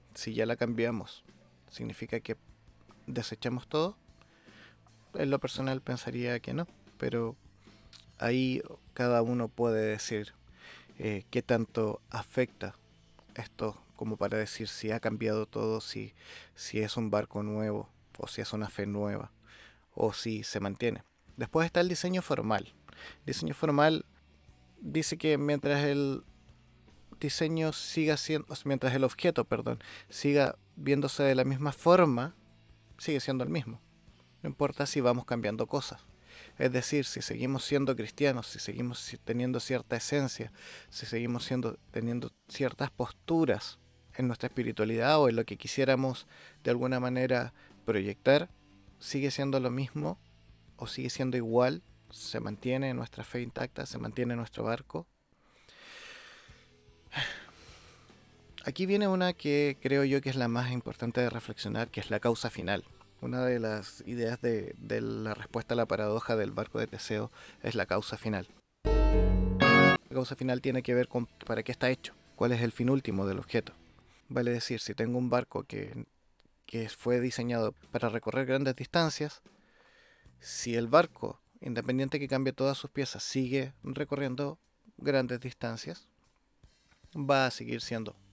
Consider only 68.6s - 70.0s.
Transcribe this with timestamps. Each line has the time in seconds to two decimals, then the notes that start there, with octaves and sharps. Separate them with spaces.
68.85 G1 D#4 A4
69.13 F#2
69.62 C#3 F#3 A#3 C#5 D#6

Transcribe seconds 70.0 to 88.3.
La causa final tiene que ver con para qué está hecho, cuál es el fin último del objeto. Vale decir, si tengo un barco que, que fue diseñado para recorrer grandes distancias, si el barco, independiente que cambie todas sus piezas, sigue recorriendo grandes distancias, va a seguir siendo